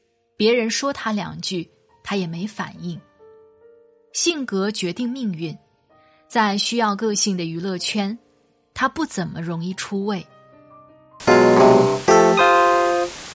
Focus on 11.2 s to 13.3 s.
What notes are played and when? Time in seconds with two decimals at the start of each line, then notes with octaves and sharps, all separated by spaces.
11.28 B2 F#3 G#3 F4 F5
11.57 G2 C3
12.08 F3 A3 G4 A4
12.37 F4 C5 D#6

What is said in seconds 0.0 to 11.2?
别人说他两句，他也没反应。性格决定命运，在需要个性的娱乐圈，他不怎么容易出位。